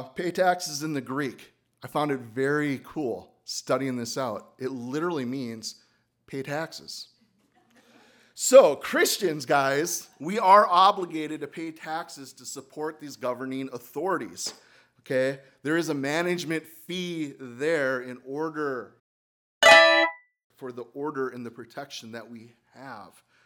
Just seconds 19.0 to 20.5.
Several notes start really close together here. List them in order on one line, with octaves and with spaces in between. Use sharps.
D5 E5 G#5 E4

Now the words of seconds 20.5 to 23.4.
for the order and the protection that we have.